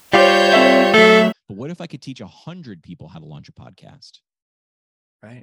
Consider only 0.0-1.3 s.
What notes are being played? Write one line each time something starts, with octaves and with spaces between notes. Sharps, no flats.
G3 F4 G4 C5 C#5 G6
C4 A4 E5
F#3 A3 A4 E5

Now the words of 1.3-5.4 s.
But what if I could teach a hundred people how to launch a podcast? Right.